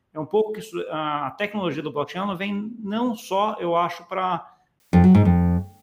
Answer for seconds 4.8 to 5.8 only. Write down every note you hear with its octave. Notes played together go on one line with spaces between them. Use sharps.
F2
F#3
G#2
F2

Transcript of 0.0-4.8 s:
é um pouco que a tecnologia do blockchain vem não só, eu acho, para